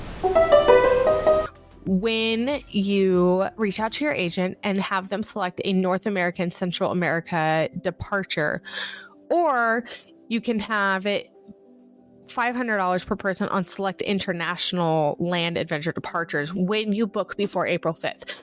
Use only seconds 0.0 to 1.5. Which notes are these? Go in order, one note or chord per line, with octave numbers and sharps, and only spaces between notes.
F#4
E5
D5
B4
C5
D#5
D#5